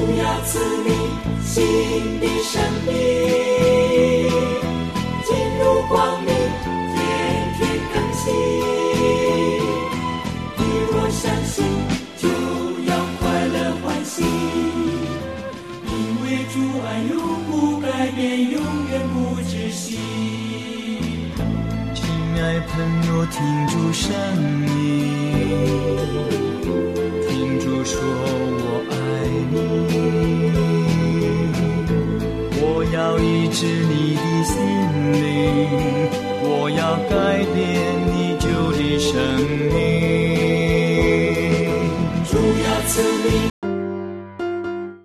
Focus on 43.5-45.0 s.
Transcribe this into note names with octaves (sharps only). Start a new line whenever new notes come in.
G2 G3 F4
F4
F4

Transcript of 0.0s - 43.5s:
要赐你新的生命，爱朋友，听主声音，听主说我爱你，我要医治你的心灵，我要改变你旧的生命。主要赐你